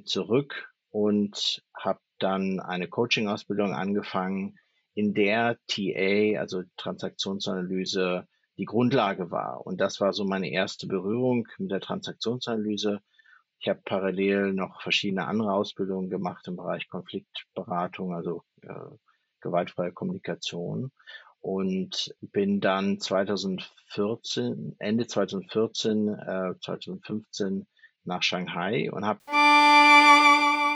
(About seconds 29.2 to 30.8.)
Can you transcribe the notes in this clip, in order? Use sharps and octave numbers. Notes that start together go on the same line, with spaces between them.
D4 D6